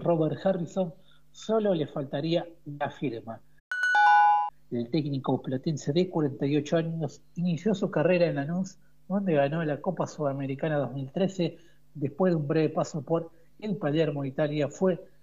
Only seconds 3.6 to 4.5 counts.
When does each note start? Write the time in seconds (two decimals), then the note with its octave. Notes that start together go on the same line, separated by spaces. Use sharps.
3.71 F#6
3.83 F#6
3.95 G#5
4.06 B5